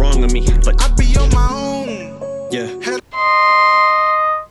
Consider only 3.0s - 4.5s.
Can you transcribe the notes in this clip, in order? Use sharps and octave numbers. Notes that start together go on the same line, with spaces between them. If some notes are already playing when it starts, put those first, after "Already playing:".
D#5 C6